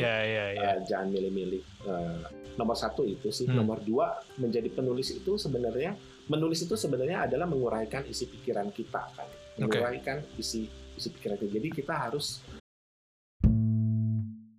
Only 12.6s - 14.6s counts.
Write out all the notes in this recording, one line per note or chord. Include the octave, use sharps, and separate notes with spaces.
A2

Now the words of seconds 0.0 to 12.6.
Iya iya iya. Eh, jangan milih-milih. Eh, nomor satu itu sih. Hmm. Nomor dua menjadi penulis itu sebenarnya menulis itu sebenarnya adalah menguraikan isi pikiran kita kan. Menguraikan isi isi pikiran kita. Jadi kita harus